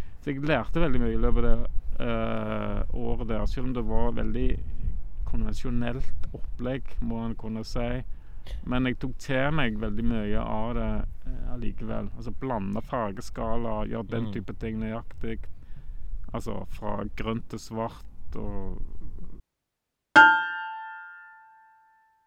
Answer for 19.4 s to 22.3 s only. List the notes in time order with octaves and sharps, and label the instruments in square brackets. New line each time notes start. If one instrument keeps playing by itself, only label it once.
[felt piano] A5 F6 G6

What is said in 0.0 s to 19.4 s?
Så jeg lærte veldig mye i løpet av det eh, året der. Selv om det var veldig konvensjonelt opplegg, må en kunne si. Men jeg tok til meg veldig mye av det allikevel. allikevel. Altså blande fargeskala, gjøre den Mm. type ting nøyaktig. Altså fra grønt til svart og